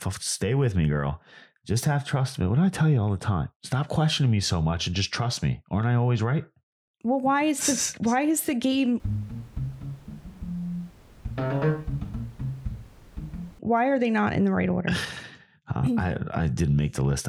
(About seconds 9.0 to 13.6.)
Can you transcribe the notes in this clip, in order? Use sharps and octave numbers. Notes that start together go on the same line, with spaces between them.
G#2
A#2
C3
C#3
D#3
F#3
F3
A#2
C3
C#3
D#3
C#3
G#2
A#2
C3
A#2
D#3
F3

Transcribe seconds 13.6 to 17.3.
Why are they not in the right order? Uh, I I didn't make the list.